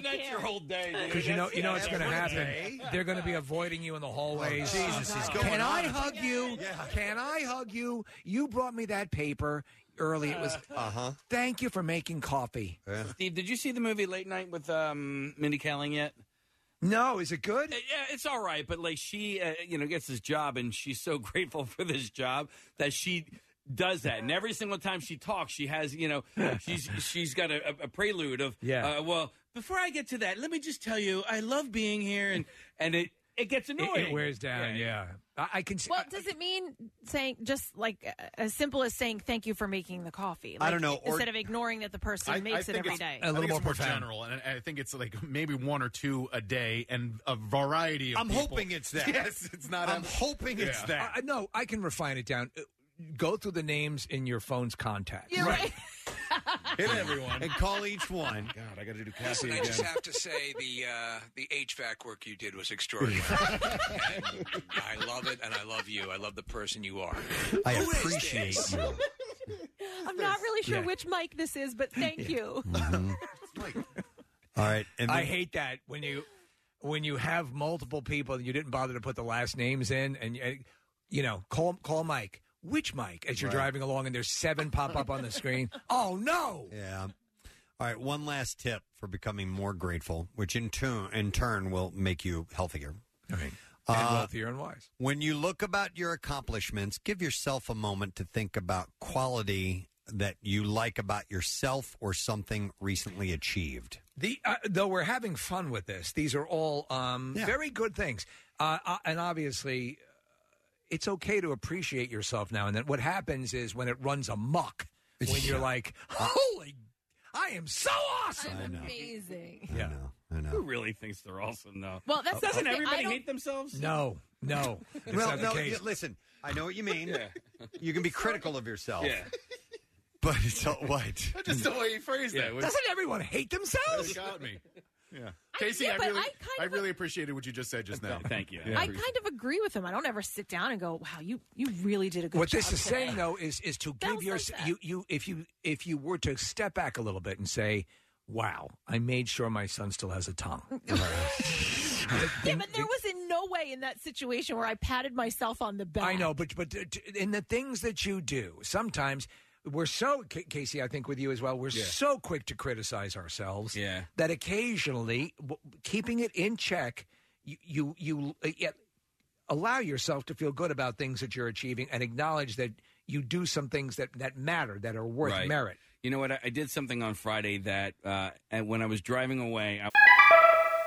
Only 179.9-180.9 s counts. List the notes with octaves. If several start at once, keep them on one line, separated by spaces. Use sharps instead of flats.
G#5
B5
D6
E5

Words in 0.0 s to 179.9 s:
That's your whole day. Because you know, you know what's going to Every happen. day? They're going to be avoiding you in the oh, hallways. Oh, Jesus, he's oh, going Can I hug you? Can I hug you? You brought me that paper early. It was. Uh huh. Thank you for making coffee. Steve, did you see the movie Late Night with um, Mindy Kaling yet? No, is it good? Yeah, it's all right, but like she, uh, you know, gets this job, and she's so grateful for this job that she does that. And every single time she talks, she has, you know, she's she's got a, a prelude of, Yeah. Uh, well, before I get to that, let me just tell you, I love being here, and and it it gets annoying. it wears down. Yeah, I, I can see. Well, does it mean saying just like uh, as simple as saying thank you for making the coffee? I don't know, or- instead of ignoring that the person makes it every it's, day. I think it's more general, and I think it's like maybe one or two a day, and a variety of. I'm people. hoping it's that. Yes, it's not. I'm hoping it's that. I, no, I can refine it down. Uh, Go through the names in your phone's contacts. You're right. Hit everyone. and call each one. God, I got to do Listen, Kathy I again. just have to say the uh, the HVAC work you did was extraordinary. And I love it, and I love you. I love the person you are. I Who is appreciate this? you. I'm not really sure Yeah. which mic this is, but thank you. All right. And I hate that when you when you have multiple people and you didn't bother to put the last names in, and you, you know, call call Mike. Which Mike? As you're Right. driving along and there's seven pop up on the screen. Oh no! Yeah. All right, one last tip for becoming more grateful, which in turn in turn will make you healthier. All right. Uh, And wealthier and wise. When you look about your accomplishments, give yourself a moment to think about quality that you like about yourself or something recently achieved. The uh, though we're having fun with this, these are all um, very good things, uh, uh, and obviously, it's okay to appreciate yourself now and then. What happens is when it runs amok, when you're like, "Holy, I am so awesome!" I'm amazing. Yeah, I know. Who really thinks they're awesome, though? Well, that's- uh, doesn't okay, I everybody don't- hate themselves? No, no. It's well, not the no, case. y- listen, I know what you mean. You can be critical of yourself. Yeah. But it's all what? Just the way you phrased that. was- Doesn't everyone hate themselves? It got me. Yeah. I- Casey, yeah, I, really, I kind I of- really appreciated what you just said just now. Thank you. Yeah. I kind of agree with him. I don't ever sit down and go, "Wow, you you really did a good what job." this is today." saying though is is to give was your like that. you you if you if you were to step back a little bit and say wow i made sure my son still has a tongue Yeah, but there was in no way in that situation where I patted myself on the back. i know but but uh, t- in the things that you do sometimes we're so Ca- casey i think with you as well we're Yeah. so quick to criticize ourselves Yeah. that occasionally w- keeping it in check you you, you uh, yeah, allow yourself to feel good about things that you're achieving and acknowledge that you do some things that that matter that are worth Right. merit You know what? I, I did something on Friday that, uh, and when I was driving away, I